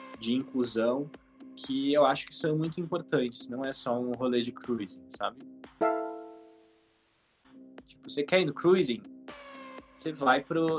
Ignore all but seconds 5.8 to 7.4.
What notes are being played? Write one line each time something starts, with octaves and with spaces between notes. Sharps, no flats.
E4 A4 E5 F5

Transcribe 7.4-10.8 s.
Tipo, você quer ir no cruising? Você vai pro.